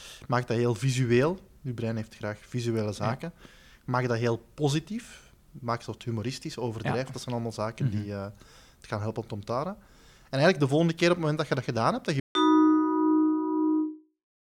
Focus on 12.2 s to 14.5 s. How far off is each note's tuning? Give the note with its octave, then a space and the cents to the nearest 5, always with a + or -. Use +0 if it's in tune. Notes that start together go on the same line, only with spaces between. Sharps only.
D#4 +0 F#4 +0 B5 -25